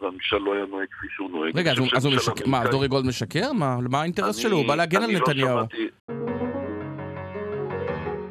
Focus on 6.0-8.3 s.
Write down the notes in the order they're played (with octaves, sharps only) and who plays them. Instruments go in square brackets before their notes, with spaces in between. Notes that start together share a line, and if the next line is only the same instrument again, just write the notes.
[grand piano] C#3 [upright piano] A#3
[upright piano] A#3
[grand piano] F#2 [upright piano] B3
[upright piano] B3
[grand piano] F#2
[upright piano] C#4
[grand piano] G#3
[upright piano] D#4
[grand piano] C#3
F#2
F#2
G#3
C#3
[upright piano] F#4
G#4
[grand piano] F#2 [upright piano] A#4
[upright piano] B4
[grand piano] D#2 [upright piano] C#5
[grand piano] F#3 [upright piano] G#4